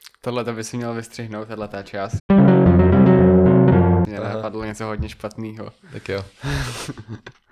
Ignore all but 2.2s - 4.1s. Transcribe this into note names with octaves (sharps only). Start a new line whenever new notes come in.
G3
C#3
F#3
F2 F3
F#3
C3 G3
F#3
F2
C3
F#3
F#2 F3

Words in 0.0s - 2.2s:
Tohle to by si měl vystřihnout, tahle ta část.